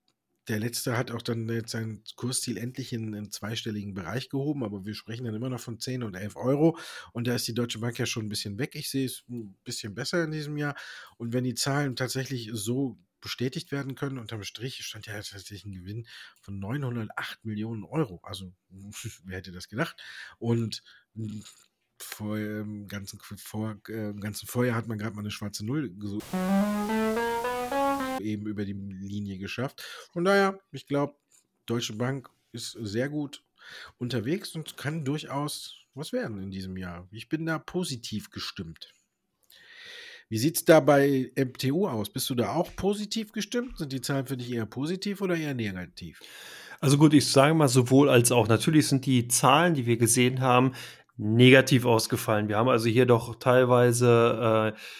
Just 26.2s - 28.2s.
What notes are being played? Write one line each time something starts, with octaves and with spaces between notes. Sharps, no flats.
F#3
G3
G#3
A3
A#3
B3
C#4
C4